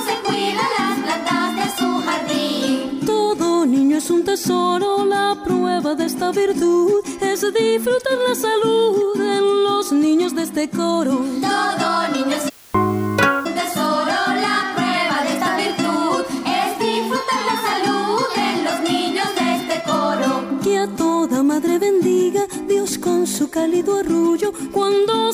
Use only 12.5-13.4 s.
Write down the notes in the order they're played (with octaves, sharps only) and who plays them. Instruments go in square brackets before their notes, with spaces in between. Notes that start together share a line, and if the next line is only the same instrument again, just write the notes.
[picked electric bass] G#2 [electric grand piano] F#4 C6
[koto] C#4 B4 [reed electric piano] C#5 F6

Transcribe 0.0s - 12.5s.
se cuida las plantas de su jardín. Todo niño es un tesoro, la prueba de esta virtud es disfrutar la salud en los niños de este coro. Todo niño es